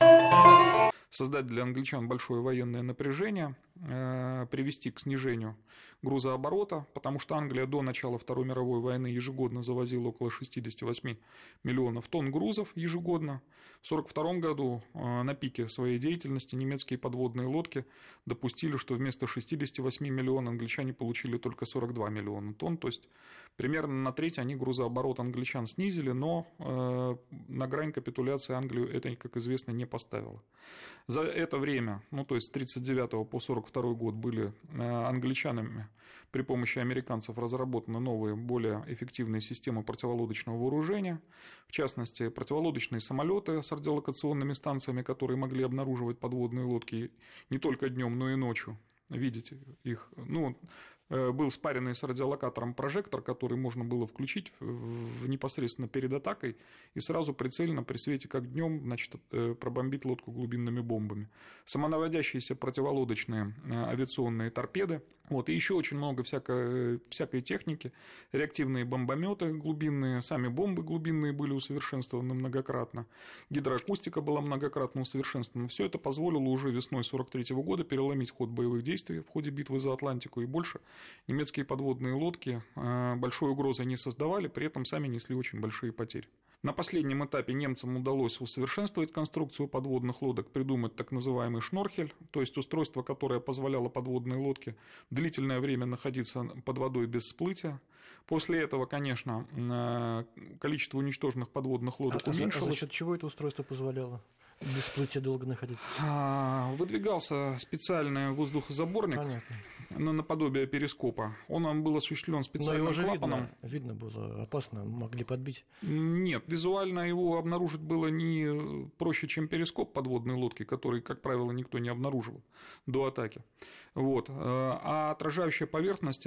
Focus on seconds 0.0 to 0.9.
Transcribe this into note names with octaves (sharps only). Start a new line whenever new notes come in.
E4
A5
F3
F4
F#4
A3